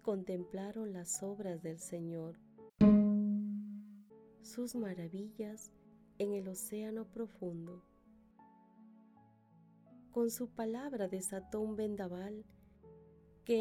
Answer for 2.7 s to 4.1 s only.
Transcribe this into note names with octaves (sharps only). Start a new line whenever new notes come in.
G#3